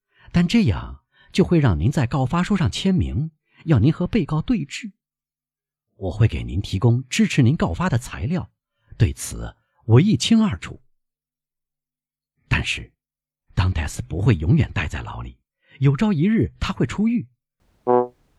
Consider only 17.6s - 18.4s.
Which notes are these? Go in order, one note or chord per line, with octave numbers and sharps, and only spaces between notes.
B2